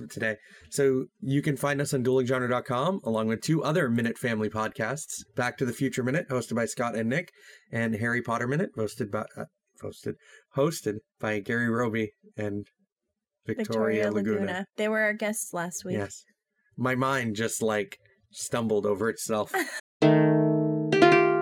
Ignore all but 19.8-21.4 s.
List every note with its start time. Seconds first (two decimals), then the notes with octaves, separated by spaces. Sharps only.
20.02 D#3 A3
20.92 G4
21.02 F4
21.12 G4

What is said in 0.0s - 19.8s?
up today. So you can find us on duelinggenre.com along with two other Minute Family podcasts Back to the Future Minute, hosted by Scott and Nick, and Harry Potter Minute, hosted by. Uh, hosted hosted by Gary Roby and Victoria, Victoria Laguna. Laguna. They were our guests last week. Yes. My mind just like stumbled over itself